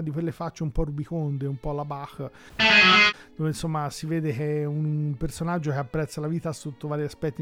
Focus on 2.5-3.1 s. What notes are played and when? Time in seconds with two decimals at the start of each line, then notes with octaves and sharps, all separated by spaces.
2.60 A3
2.70 G#3
2.81 F#3
2.91 G#3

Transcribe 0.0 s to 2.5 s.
di quelle facce un po' rubiconde, un po' la Bach,